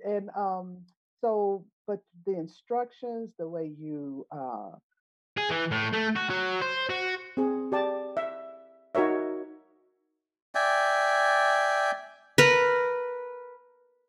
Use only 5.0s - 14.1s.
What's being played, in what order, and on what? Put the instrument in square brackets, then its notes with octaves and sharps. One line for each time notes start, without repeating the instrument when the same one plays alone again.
[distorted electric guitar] G#4
E3
A2
A3
F#4
F#3
C5
F#4
[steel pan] C4 G#4
G4 D5 A5
E5
D#4 F#4 A#4 C#5 E5
[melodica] D5 E5 G5 G#5
[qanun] A#4 B4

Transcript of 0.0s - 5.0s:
And um, so, but the instructions, the way you uh,